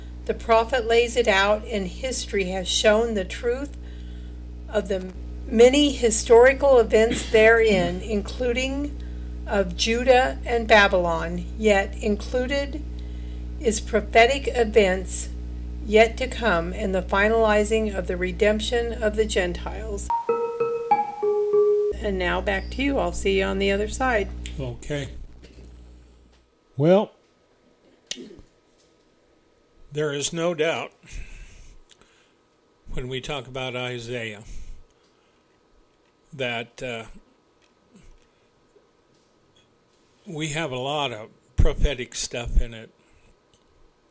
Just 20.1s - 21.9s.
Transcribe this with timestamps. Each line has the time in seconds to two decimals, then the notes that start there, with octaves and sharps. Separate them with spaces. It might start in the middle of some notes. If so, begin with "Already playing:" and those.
Already playing: A#5
20.29 A#4
20.60 A#4
20.91 G#5
21.23 G#4
21.53 G#4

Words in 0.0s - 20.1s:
The prophet lays it out, and history has shown the truth of the many historical events therein, including of Judah and Babylon, yet included is prophetic events yet to come and the finalizing of the redemption of the Gentiles.